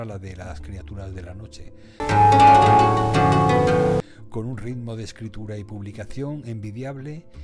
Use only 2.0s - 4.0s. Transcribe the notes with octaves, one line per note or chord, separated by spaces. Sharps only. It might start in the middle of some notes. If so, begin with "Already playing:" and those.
Already playing: D4 A4
G#2 F#3
C#4
D4
F4
F#4
A2 F#3 G#4
F#4
F#4
F#2 D3 F3 F#4
F#4
B3
A2 F3